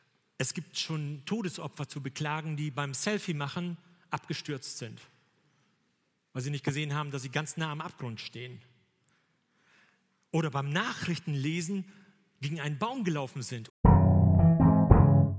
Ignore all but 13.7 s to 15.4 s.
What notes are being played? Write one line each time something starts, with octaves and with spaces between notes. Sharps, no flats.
D#1 F#2 B2
E3
G#2 E3 C4
G2 C#3 E3 G#3